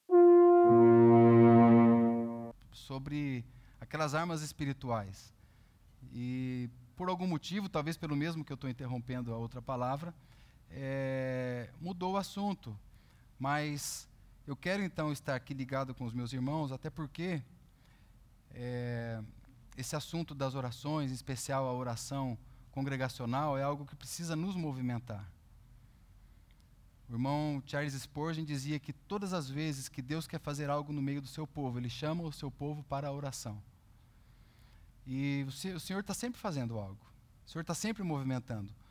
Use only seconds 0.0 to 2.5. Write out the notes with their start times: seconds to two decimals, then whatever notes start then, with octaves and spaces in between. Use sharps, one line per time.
0.12 F4
0.68 A#2